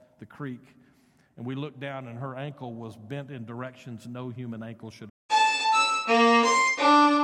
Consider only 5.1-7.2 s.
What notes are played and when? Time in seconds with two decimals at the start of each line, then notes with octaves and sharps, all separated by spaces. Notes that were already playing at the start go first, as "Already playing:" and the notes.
5.31 A5
5.74 E6
6.08 A#3
6.44 C6
6.78 D4